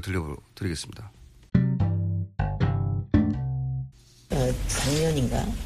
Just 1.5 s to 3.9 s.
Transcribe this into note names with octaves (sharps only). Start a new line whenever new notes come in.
C3 F#3 G3
G2 E3 G3
G1
G1 G2 C3 E3
E2 G#2 A3 D4
C2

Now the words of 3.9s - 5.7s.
어, 작년인가?